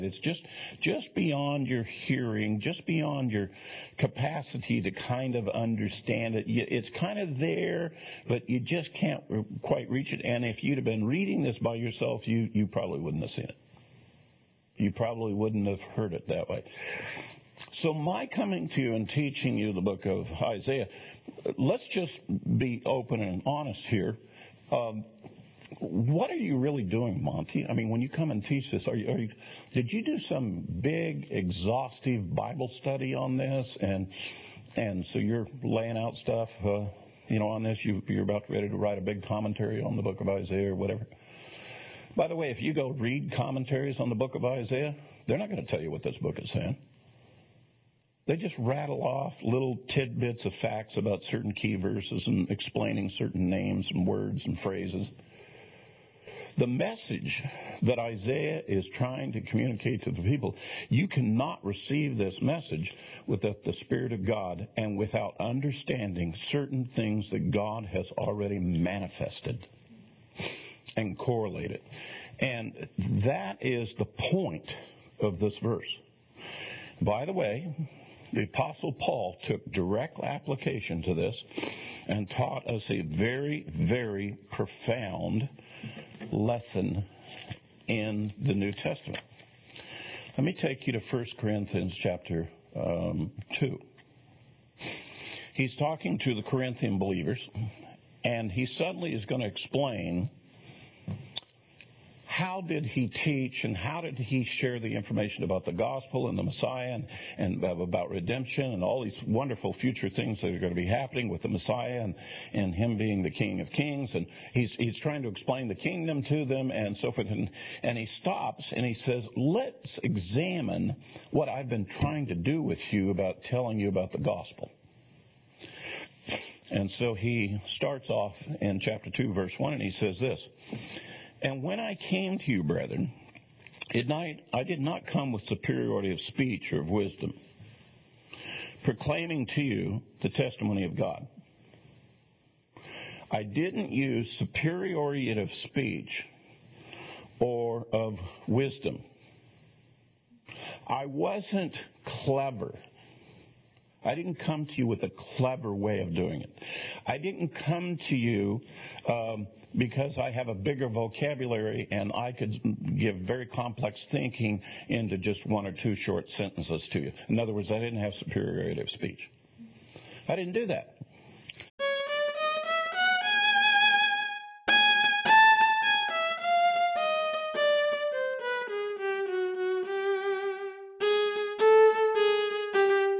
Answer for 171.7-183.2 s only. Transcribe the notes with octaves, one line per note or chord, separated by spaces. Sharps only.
C#5
D5
D#5
E5
F#5
G#5
G#5
A5
G#5
E5
F5
D#5
D5
C5
B4
G#4
G4
F#4
F#4
G4
G#4
A4
G#4
G4